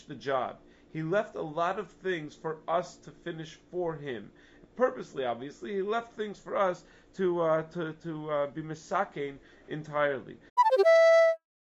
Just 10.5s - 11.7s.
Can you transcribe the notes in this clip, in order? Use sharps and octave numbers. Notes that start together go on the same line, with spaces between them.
B5
A5
C5
G4
E5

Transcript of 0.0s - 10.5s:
the job. He left a lot of things for us to finish for Him. Purposely, obviously, He left things for us to uh, to to uh, be misakein entirely.